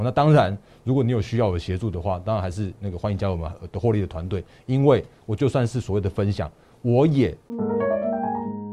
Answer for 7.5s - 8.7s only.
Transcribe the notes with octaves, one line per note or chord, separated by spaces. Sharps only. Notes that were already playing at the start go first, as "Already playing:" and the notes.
Already playing: A#3
G#2 A4
A#4
G#2 C#5
D5
A#3 E5
G5
G#2 G#5
A#5
G#2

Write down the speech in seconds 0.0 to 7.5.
那当然，如果你有需要我协助的话，当然还是那个欢迎加入我们的获利的团队，因为我就算是所谓的分享，我也。